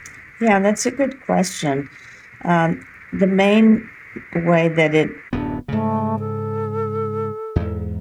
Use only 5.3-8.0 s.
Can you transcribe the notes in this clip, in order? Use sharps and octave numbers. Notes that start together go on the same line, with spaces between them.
D1 F#2 B3 D4
G#2 C#3 A3
A4
E2 G#2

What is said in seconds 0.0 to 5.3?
Yeah, that's a good question. Um, the main way that it,